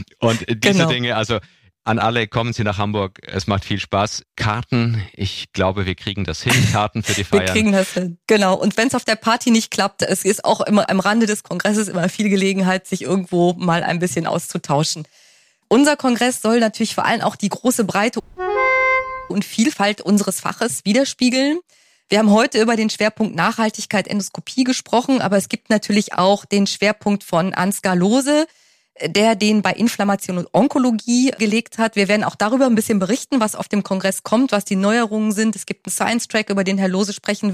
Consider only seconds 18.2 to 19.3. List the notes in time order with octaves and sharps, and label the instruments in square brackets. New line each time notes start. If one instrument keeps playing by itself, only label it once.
[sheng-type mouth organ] F#4
G#4
C5